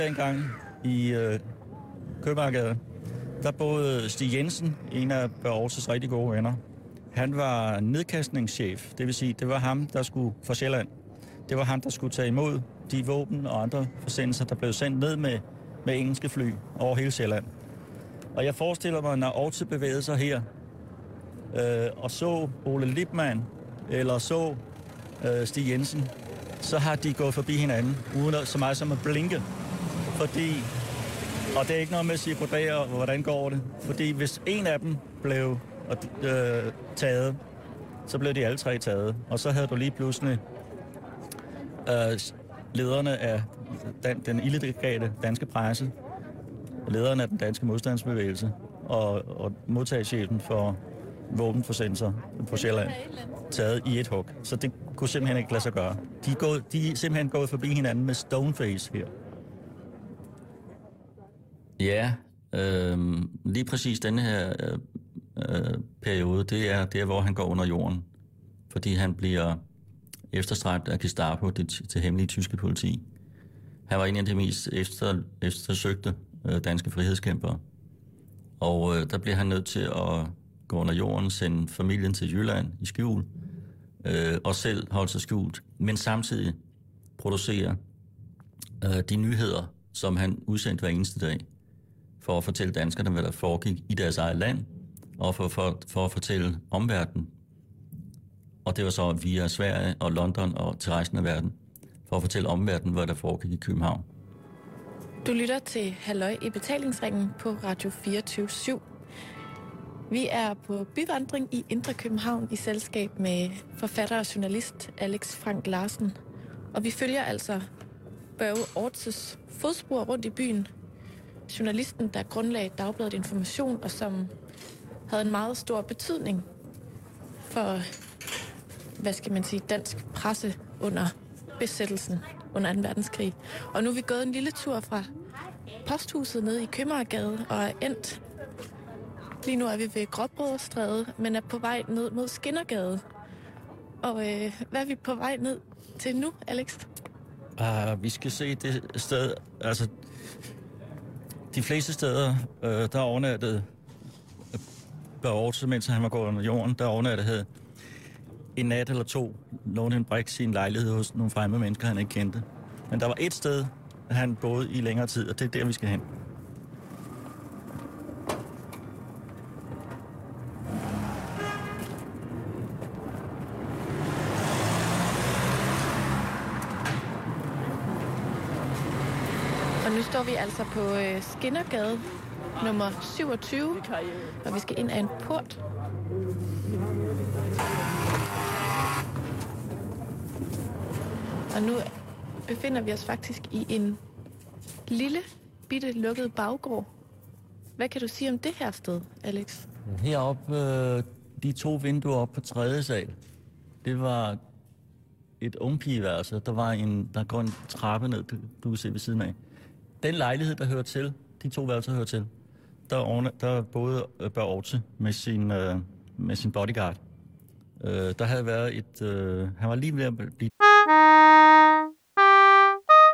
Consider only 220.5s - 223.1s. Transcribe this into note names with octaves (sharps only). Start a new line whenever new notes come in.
G#4
D#4
G4
D#5